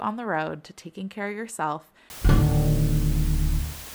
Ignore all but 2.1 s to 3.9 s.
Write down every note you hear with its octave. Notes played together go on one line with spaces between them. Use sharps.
D1 D#3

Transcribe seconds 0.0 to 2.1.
on the road to taking care of yourself